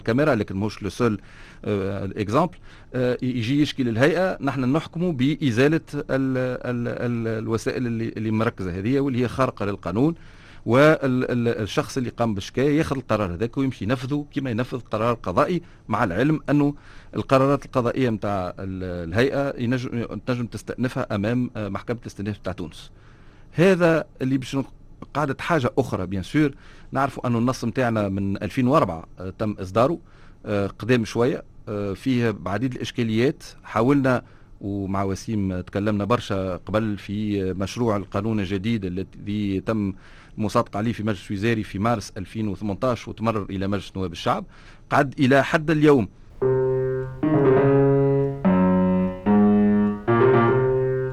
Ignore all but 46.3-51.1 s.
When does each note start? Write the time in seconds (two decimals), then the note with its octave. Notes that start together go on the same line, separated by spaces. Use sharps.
46.42 C3
47.23 D#3
47.34 C#3
47.45 C3
47.56 C#3
48.45 F#2
49.26 G#2
50.08 A#2
50.20 C3
50.33 A#2
50.48 C3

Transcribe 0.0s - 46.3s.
الكاميرا لكن مش le seul exemple يجي يشكي للهيئة نحن نحكموا بإزالة ال ال ال الوسائل اللي, اللي مركزة هذه واللي هي خارقة للقانون. والشخص اللي قام بالشكايه ياخذ القرار هذاك ويمشي ينفذه كما ينفذ قرار قضائي مع العلم أنه القرارات القضائية نتاع الهيئة تنجم تستأنفها أمام محكمة الاستئناف نتاع تونس. هذا اللي باش قاعدة حاجة أخرى bien sûr نعرفوا أنه النص نتاعنا من 2004 تم إصداره قدام شوية فيه بعديد الإشكاليات حاولنا ومع وسيم تكلمنا برشا قبل في مشروع القانون الجديد الذي تم المصادقة عليه في مجلس وزاري في مارس 2018 وتمرر إلى مجلس نواب الشعب. قعد إلى حد اليوم